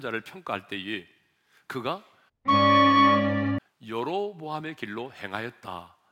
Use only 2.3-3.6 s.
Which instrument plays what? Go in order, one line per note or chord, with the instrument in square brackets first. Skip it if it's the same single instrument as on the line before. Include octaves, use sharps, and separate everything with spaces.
[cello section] G#2 C#4 D5 [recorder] C#6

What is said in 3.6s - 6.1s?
여로보암의 길로 행하였다